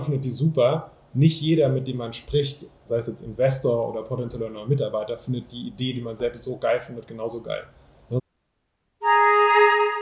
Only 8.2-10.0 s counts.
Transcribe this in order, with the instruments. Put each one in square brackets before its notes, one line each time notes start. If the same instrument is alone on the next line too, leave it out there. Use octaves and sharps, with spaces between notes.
[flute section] G#4 A#5